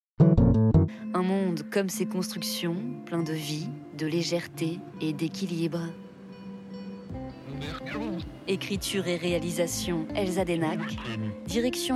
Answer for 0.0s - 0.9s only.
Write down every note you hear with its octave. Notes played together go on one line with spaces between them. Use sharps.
D3 E3 F#3
F#1 F2 A#2 C#3
A2
F#2 D#3 E3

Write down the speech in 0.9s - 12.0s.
un monde comme ses constructions, plein de vie, de légèreté et d'équilibre. Écriture et réalisation Elsa Denac, direction